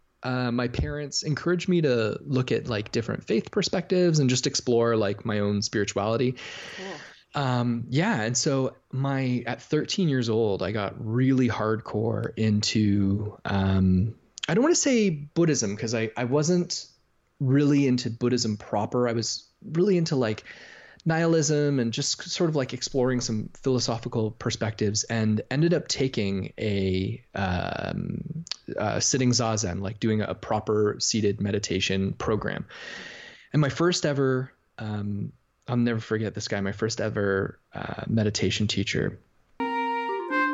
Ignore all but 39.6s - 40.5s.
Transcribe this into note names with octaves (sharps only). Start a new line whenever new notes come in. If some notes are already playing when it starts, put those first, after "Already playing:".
Already playing: C4 A#4
G4
F4
D4 C5